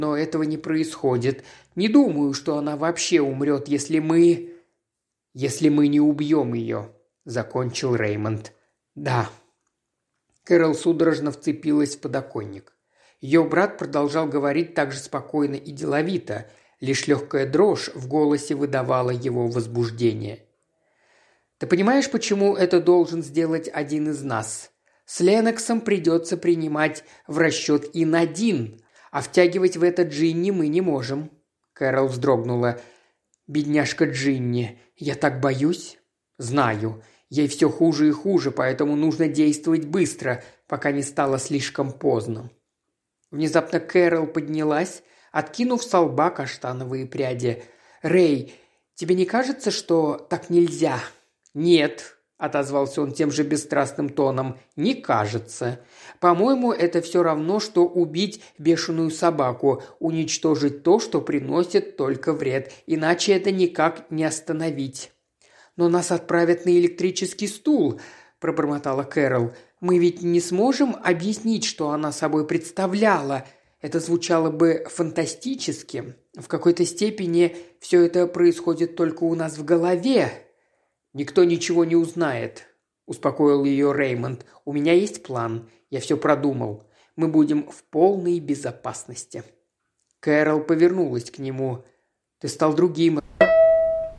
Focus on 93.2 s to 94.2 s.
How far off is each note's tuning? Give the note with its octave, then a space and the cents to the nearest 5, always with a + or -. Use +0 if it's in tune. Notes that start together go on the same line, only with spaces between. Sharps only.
E5 -25